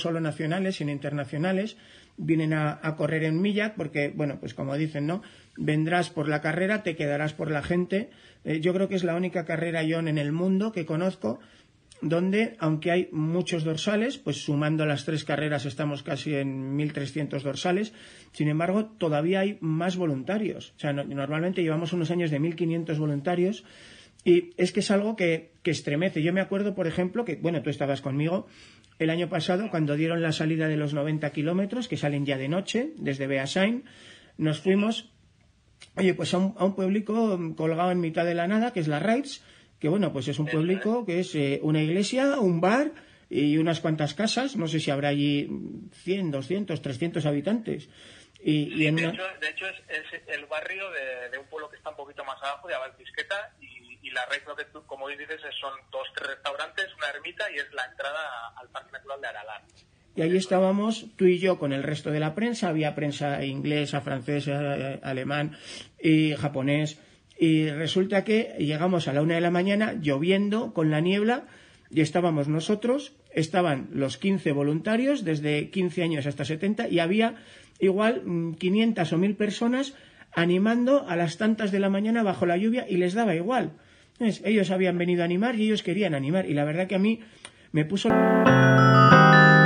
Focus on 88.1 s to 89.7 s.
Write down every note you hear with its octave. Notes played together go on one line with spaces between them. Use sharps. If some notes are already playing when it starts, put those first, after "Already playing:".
Already playing: F#3 A3 C4
C3 F#3 A3 C4 F#6
F#6
E6
D#6
D#3 G3 C4 F#4 C5 F#6
A6